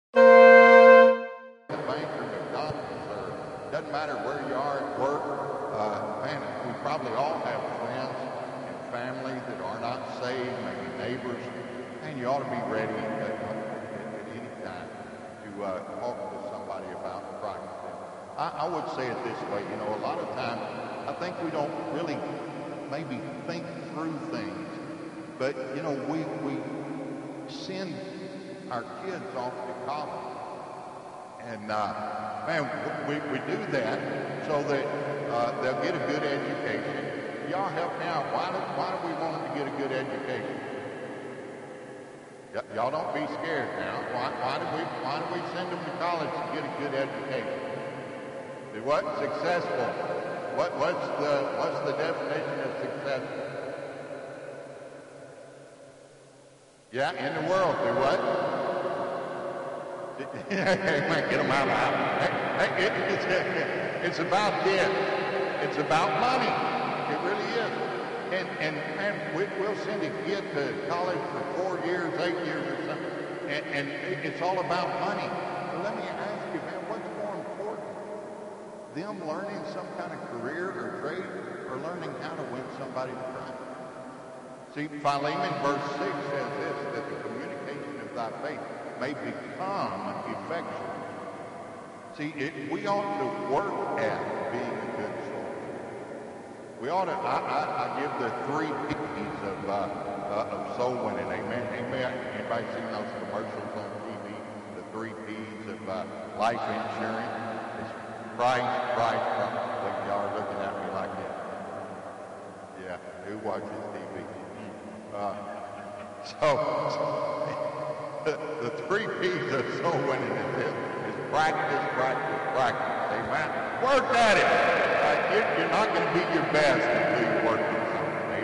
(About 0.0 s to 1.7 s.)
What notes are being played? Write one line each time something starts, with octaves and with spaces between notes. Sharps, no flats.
A#3 C5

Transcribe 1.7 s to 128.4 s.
the bank or McDonald's or doesn't matter where you are at work. Uh, man, we probably all have friends and family that are not saved, maybe neighbors. Man, you ought to be ready at, at any time to uh, talk to somebody about Christ. I, I would say it this way, you know, a lot of times I think we don't really maybe think through things, but you know, we we send our kids off to college, and uh, man, we, we do that so that uh, they'll get a good education. Y'all help me out. Why do, why do we want them to get a good education? Y'all don't be scared now. Why, why do we why do we send them to college to get a good education? Do what? Successful. What what's the what's the definition of successful? Yeah, in the world. Do what? Get them out of it's, it's about this. It's about money. It really is. And and man, we, we'll send a kid to college for four years, eight years, or something, and, and it's all about money. But let me ask you, man, what's more important? them learning some kind of career or trade or learning how to win somebody's to Christ. See, Philemon verse 6 says this, that the communication of thy faith may become effectual. See, it, we ought to work at being a good. We ought to, I, I, I give the three P's of, uh, uh, of soul winning. Amen. Amen. Anybody seen those commercials on TV? The three P's of uh, life insurance. It's Christ, Christ, Christ. Look, y'all are looking at me like that. Yeah, who watches TV? Uh, so, the, the three P's of soul winning is this, is practice, practice, practice. Amen. Work at it. Uh, you, you're not going to be your best until you work at something.